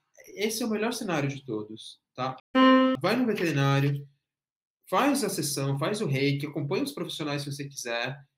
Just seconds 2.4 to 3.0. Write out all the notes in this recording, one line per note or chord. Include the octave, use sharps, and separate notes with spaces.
C4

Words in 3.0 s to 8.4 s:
Vai no veterinário, faz a sessão, faz o reiki, acompanha os profissionais se você quiser,